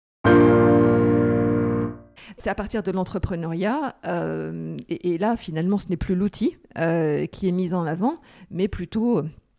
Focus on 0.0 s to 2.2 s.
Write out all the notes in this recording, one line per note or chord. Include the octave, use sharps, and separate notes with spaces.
A#1 G2 A#2 A#3 F4 G6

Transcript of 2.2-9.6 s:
C'est à partir de l'entrepreneuriat, et, là finalement ce n'est plus l'outil qui est mis en avant, mais plutôt